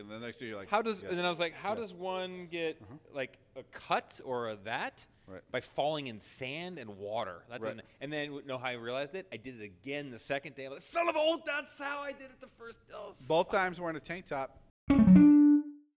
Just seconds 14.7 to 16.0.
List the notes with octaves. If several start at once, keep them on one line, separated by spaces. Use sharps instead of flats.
C#4
A3
F#3
D4